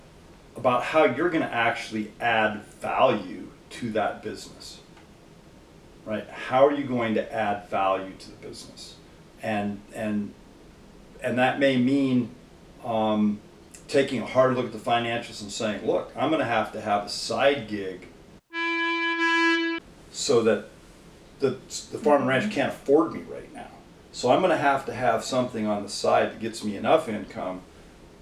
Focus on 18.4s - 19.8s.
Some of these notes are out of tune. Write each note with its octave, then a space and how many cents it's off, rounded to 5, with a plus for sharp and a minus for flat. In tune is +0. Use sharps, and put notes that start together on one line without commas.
E4 +25
E4 +15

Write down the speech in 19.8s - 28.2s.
so that the the farm and ranch can't afford me right now. So I'm going to have to have something on the side that gets me enough income